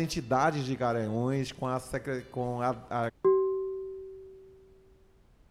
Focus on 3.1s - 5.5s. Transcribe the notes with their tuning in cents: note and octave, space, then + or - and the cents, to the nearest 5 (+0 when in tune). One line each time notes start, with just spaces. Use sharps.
G4 -40